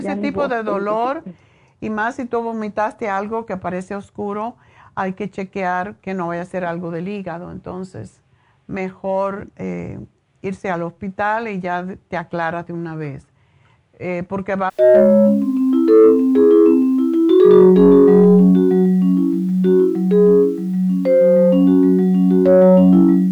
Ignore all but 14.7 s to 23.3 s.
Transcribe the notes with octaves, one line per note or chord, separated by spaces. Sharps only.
F#4 D#5
G#3 C#5
G#3
C#4
C4
C4
E4
E4 A4
C4
C4
E4 G#4
E4
C4
C4
E4
E4
F#4
F#3 G#4
F#4
F#3
C#4 G#4
F#4
F#3
F#3
C#4
F#4
F#3
F#3
C#4
E4
F#3
F#3
C#4 F#4
E4
F#3
F#3 G#4
C#4
E4
F#3
F#3
C#4
F#4 C5
F#3
F#3
C#4
F#4
F#3
F#3
C#4
F#4
F#3 C#5
F#3
C#4
E4
F#3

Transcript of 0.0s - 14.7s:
ese tipo de dolor, y más si tú vomitaste algo que parece oscuro, hay que chequear que no vaya a ser algo del hígado. Entonces, mejor eh, irse al hospital y ya te aclaras de una vez. Eh, porque va